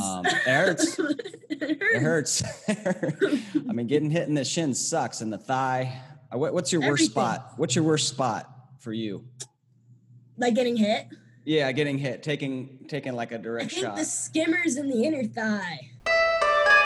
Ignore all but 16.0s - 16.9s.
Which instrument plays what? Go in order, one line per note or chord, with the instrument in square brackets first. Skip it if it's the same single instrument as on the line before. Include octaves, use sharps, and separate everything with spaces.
[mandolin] E5
D5
D5 G#5